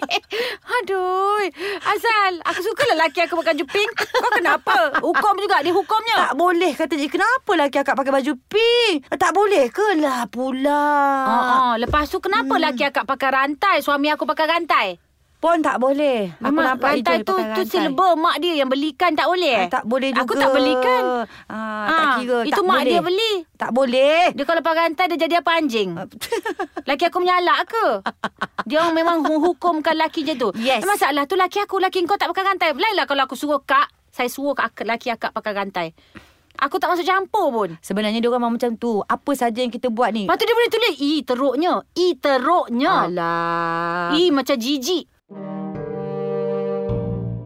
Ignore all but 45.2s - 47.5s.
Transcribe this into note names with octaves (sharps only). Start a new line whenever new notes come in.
D#3 G3
D3 G3 A#4
A#1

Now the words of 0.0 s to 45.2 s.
Aduh. Asal. Aku suka lelaki aku pakai baju pink. Kau kenapa? Hukum juga. Dia hukumnya. tak boleh kata je, kenapa lelaki akak pakai baju pink? Tak boleh ke lah pula? Oh, oh. Lepas tu kenapa hmm. lelaki akak pakai rantai? Suami aku pakai rantai. Pun tak boleh. Aku Memang nampak rantai tu tu silver mak dia yang belikan tak boleh. Ah, tak boleh juga. Aku tak belikan. Ah, tak Ah, kira. itu tak mak boleh. dia beli. Tak boleh. Dia kalau pakai rantai dia jadi apa anjing? Laki aku menyalak ke? Dia memang hukumkan laki je tu. Yes. Masalah tu laki aku, laki kau tak pakai rantai. Lainlah kalau aku suruh kak, saya suruh kak, laki akak pakai rantai. Aku tak masuk campur pun. Sebenarnya dia orang memang macam tu. Apa saja yang kita buat ni. Lepas tu dia boleh tulis, I teruknya. I teruknya. Alah. I macam jijik.